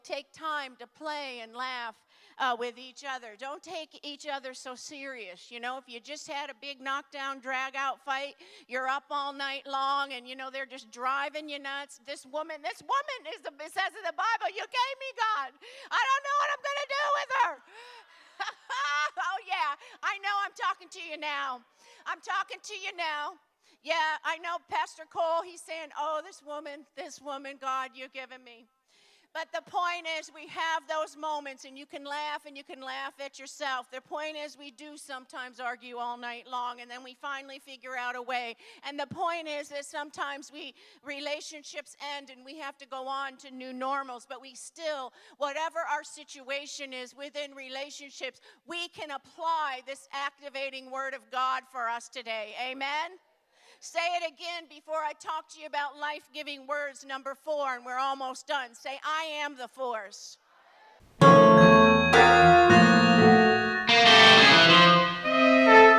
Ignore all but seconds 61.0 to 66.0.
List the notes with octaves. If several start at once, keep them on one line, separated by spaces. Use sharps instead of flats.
D#3 F3 A3 A#3 C#4
E2 C#6 G#6
F4 G4 A#4 F5 D#6 F#6 A6
A2 F3 A#3 F#6 A#6 F7
A3 F#4
A#3
A3 G4
C#3 G#4
E3
F3
C4 D#5 E5
A4